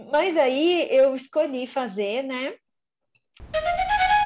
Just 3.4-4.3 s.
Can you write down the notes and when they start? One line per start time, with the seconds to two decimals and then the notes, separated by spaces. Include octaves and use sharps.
3.54 D#5
3.65 F5
3.78 F#5
3.89 G#5
3.99 F#5
4.09 G#5